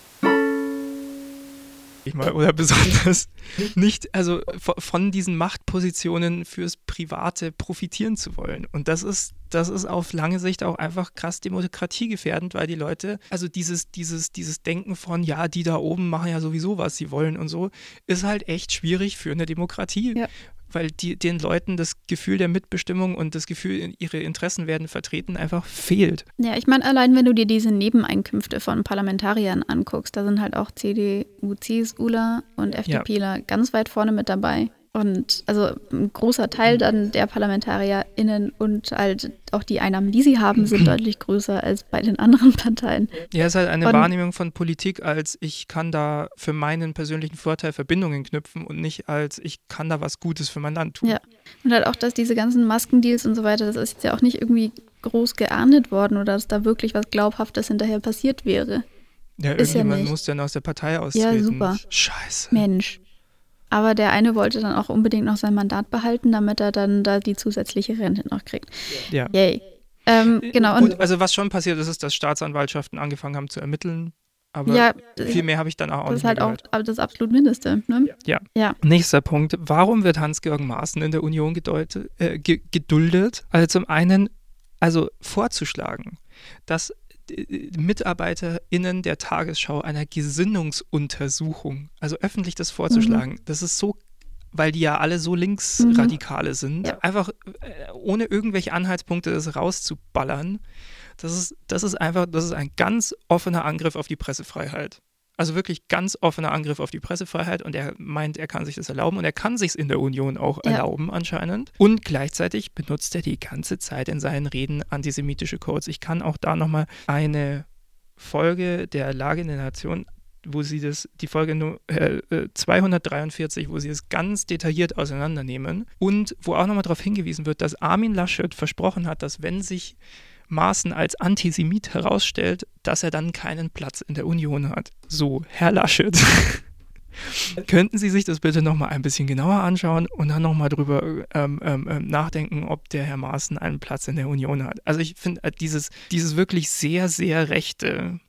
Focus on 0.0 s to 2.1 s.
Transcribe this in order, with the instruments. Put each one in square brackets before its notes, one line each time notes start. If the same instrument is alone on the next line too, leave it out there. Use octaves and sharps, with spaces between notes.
[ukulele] C#4 A4 B5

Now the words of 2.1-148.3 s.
ich mal, oder besonders nicht, also von diesen Machtpositionen fürs Private profitieren zu wollen. Und das ist, das ist auf lange Sicht auch einfach krass demokratiegefährdend, weil die Leute, also dieses, dieses, dieses Denken von, ja, die da oben machen ja sowieso, was sie wollen und so, ist halt echt schwierig für eine Demokratie. Ja weil die, den Leuten das Gefühl der Mitbestimmung und das Gefühl, ihre Interessen werden vertreten, einfach fehlt. Ja, ich meine, allein wenn du dir diese Nebeneinkünfte von Parlamentariern anguckst, da sind halt auch CDU, CSUler und FDPler ja. ganz weit vorne mit dabei. Und also ein großer Teil dann der ParlamentarierInnen und halt auch die Einnahmen, die sie haben, sind deutlich größer als bei den anderen Parteien. Ja, es ist halt eine und, Wahrnehmung von Politik als ich kann da für meinen persönlichen Vorteil Verbindungen knüpfen und nicht als ich kann da was Gutes für mein Land tun. Ja, und halt auch, dass diese ganzen Maskendeals und so weiter, das ist jetzt ja auch nicht irgendwie groß geahndet worden oder dass da wirklich was Glaubhaftes hinterher passiert wäre. Ja, ist irgendjemand ja muss dann aus der Partei austreten. Ja, super. Scheiße. Mensch. Aber der eine wollte dann auch unbedingt noch sein Mandat behalten, damit er dann da die zusätzliche Rente noch kriegt. Ja. Yay. Ähm, genau. Gut, also was schon passiert ist, ist, dass Staatsanwaltschaften angefangen haben zu ermitteln. Aber ja, viel mehr habe ich dann auch, das nicht. Das ist halt gehört. auch das absolut Mindeste. Ne? Ja. ja. Nächster Punkt. Warum wird Hans-Georg Maaßen in der Union gedeutet, äh, geduldet? Also zum einen, also vorzuschlagen, dass MitarbeiterInnen der Tagesschau einer Gesinnungsuntersuchung, also öffentlich das vorzuschlagen, mhm. das ist so weil die ja alle so Linksradikale mhm. sind, ja. einfach äh, ohne irgendwelche Anhaltspunkte das rauszuballern, das ist, das ist einfach, das ist ein ganz offener Angriff auf die Pressefreiheit. Also wirklich ganz offener Angriff auf die Pressefreiheit und er meint, er kann sich das erlauben und er kann sich es in der Union auch ja. erlauben anscheinend. Und gleichzeitig benutzt er die ganze Zeit in seinen Reden antisemitische Codes. Ich kann auch da nochmal eine Folge der Lage in der Nation wo sie das, die Folge äh, 243, wo sie es ganz detailliert auseinandernehmen und wo auch nochmal darauf hingewiesen wird, dass Armin Laschet versprochen hat, dass wenn sich Maaßen als Antisemit herausstellt, dass er dann keinen Platz in der Union hat. So, Herr Laschet. Könnten Sie sich das bitte nochmal ein bisschen genauer anschauen und dann nochmal drüber ähm, ähm, ähm, nachdenken, ob der Herr Maaßen einen Platz in der Union hat? Also ich finde äh, dieses, dieses wirklich sehr, sehr rechte,